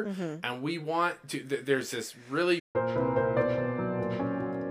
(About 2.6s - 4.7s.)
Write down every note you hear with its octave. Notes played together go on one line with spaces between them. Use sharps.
A#2 A#4 C5
C2 B4
A#2 A#4 C5
B2 C5 D5
B2
F#3
A#2
C#4
F#3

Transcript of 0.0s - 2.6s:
Mm-hmm. and we want to th- there's this really